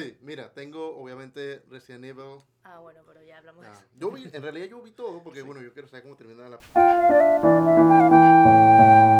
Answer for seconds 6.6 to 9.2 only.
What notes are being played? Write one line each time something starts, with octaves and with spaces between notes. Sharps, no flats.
F4 G5
F5
D4 D5
E5
E3 D5
E5
E3
G5
F5
E3 G5
A2
A2